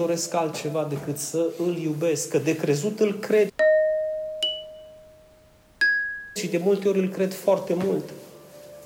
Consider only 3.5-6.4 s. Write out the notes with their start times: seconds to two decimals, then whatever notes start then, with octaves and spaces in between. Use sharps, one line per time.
3.59 D#5
4.43 F#7
5.81 G#6